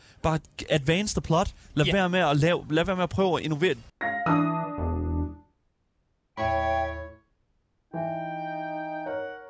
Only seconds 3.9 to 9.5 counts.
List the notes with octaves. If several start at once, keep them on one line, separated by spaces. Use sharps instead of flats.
F5 A#6
E3 D4 D#6
E1
D#2 A2 E4 C#5 E5 G5 B5
E3 D#4 G5
A#4 C#5 F#5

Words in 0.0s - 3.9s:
Bare advance the plot. Lad Ja. være med at lave, lad være med at prøve at innovere.